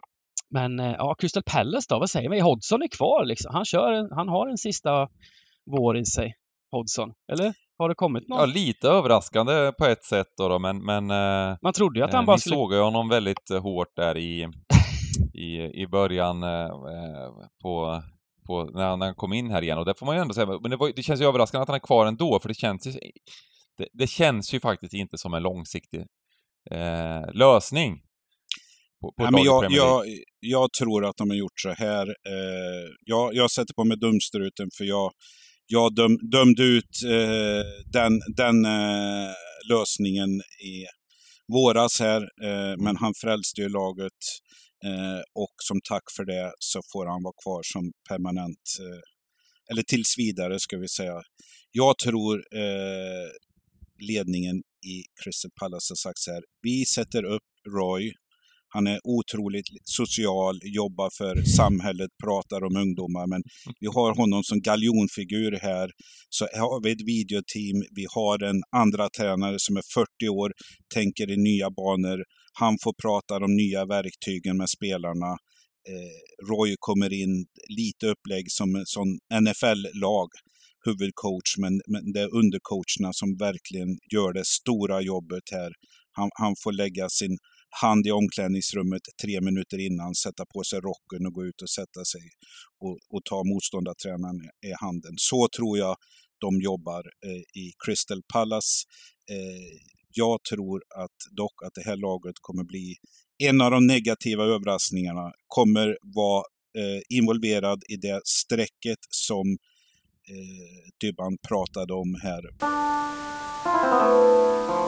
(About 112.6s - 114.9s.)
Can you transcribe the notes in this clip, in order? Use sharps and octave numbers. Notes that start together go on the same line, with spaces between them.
D4
F4
E4
C4
B3
A3
F3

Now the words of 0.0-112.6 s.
men eh, ja, Crystal Palace då, vad säger vi? Hodgson är kvar liksom. Han, kör, han har en sista vår i sig, Hodgson. Eller? Har det kommit någon? Ja, lite överraskande på ett sätt då, då men, men eh, Man trodde ju att eh, han bara vi skulle... såg ju honom väldigt eh, hårt där i, i, i början eh, eh, på, på, när, han, när han kom in här igen och det får man ju ändå säga, men det, var, det känns ju överraskande att han är kvar ändå för det känns ju, det, det känns ju faktiskt inte som en långsiktig eh, lösning. På, på Nej, men jag, jag, jag tror att de har gjort så här. Eh, jag, jag sätter på mig dumstruten för jag, jag döm, dömde ut eh, den, den eh, lösningen i våras här. Eh, men han frälste ju laget eh, och som tack för det så får han vara kvar som permanent, eh, eller tills vidare ska vi säga. Jag tror eh, ledningen i Crystal Palace har sagt så här. Vi sätter upp Roy han är otroligt social, jobbar för samhället, pratar om ungdomar. Men vi har honom som galjonfigur här. Så har vi ett videoteam. Vi har en andra tränare som är 40 år, tänker i nya banor. Han får prata om nya verktygen med spelarna. Eh, Roy kommer in, lite upplägg som som NFL-lag huvudcoach, men, men det är undercoacherna som verkligen gör det stora jobbet här. Han, han får lägga sin hand i omklädningsrummet tre minuter innan, sätta på sig rocken och gå ut och sätta sig och, och ta motståndartränaren i handen. Så tror jag de jobbar eh, i Crystal Palace. Eh, jag tror att dock att det här laget kommer bli en av de negativa överraskningarna, kommer vara eh, involverad i det strecket som eh, Dybban pratade om här,